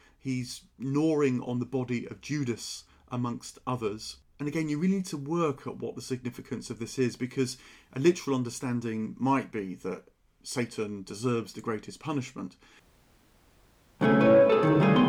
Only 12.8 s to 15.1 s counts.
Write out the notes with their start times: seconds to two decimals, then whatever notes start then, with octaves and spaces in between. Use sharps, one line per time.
14.01 B1 C#3 A3 G#4
14.20 A2 E4 B4 C#5
14.49 G#4 A4
14.63 C#2 A2 D#3
14.80 G3 A3 F4 G#4
14.95 D#3 B3 C6